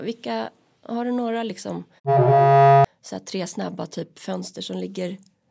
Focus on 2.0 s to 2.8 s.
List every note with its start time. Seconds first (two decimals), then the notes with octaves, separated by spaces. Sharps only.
2.08 C#3
2.18 B2
2.28 C#3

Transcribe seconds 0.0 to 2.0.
Vilka, har du några liksom